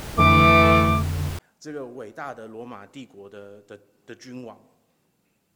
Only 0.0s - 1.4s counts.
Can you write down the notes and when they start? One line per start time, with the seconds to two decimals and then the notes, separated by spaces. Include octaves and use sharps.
0.18 F2 D3 E3 A3 D6